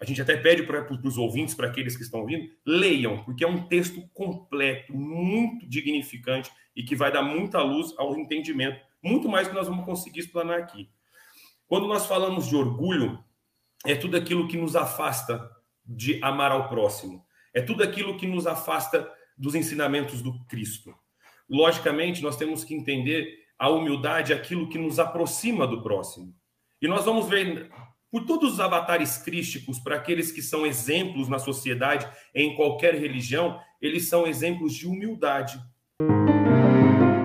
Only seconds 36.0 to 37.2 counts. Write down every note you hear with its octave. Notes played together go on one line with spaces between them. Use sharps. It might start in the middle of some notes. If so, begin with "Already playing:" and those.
Already playing: D#3
G#2
D4
C3 A#3
G3
G#2
F4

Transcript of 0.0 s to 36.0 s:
A gente até pede para os ouvintes, para aqueles que estão vindo, leiam, porque é um texto completo, muito dignificante e que vai dar muita luz ao entendimento, muito mais que nós vamos conseguir explanar aqui. Quando nós falamos de orgulho, é tudo aquilo que nos afasta de amar ao próximo, é tudo aquilo que nos afasta dos ensinamentos do Cristo. Logicamente, nós temos que entender a humildade, aquilo que nos aproxima do próximo. E nós vamos ver por todos os avatares crísticos, para aqueles que são exemplos na sociedade, em qualquer religião, eles são exemplos de humildade.